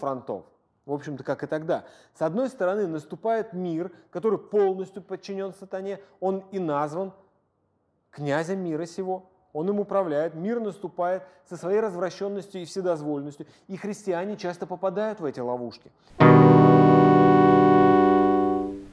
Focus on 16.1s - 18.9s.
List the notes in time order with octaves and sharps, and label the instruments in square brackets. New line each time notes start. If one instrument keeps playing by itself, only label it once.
[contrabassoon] G2 [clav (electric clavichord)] B2 D#3 D#4 [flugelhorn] F#4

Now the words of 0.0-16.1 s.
фронтов. В общем-то, как и тогда. С одной стороны, наступает мир, который полностью подчинен сатане. Он и назван князем мира сего. Он им управляет, мир наступает со своей развращенностью и вседозвольностью. И христиане часто попадают в эти ловушки.